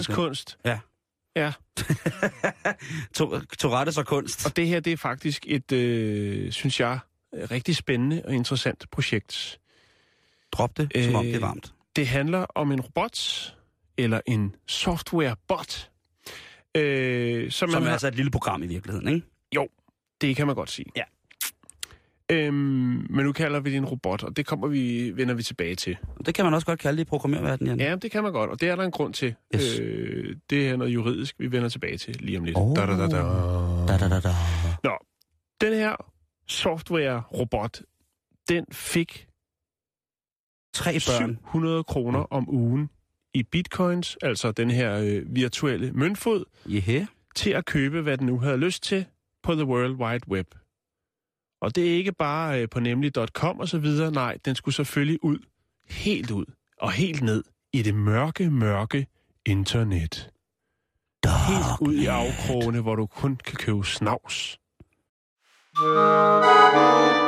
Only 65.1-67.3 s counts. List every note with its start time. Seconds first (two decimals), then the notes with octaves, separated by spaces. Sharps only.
65.76 D#3 D6
65.95 G#3 D#6
66.41 D3 G#4 F#5 B5 D#6
66.72 D3 A#3 B3 D#4 D5